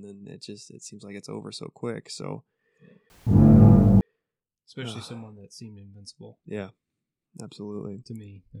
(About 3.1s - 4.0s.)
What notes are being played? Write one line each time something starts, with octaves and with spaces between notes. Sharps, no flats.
G1 A2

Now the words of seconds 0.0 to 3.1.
then it just it seems like it's over so quick so